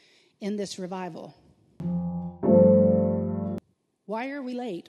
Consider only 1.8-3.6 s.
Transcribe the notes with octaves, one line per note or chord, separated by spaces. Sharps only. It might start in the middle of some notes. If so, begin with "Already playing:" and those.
Already playing: F2 E3
G2 F3 A3 C4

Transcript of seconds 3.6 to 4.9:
Why are we late?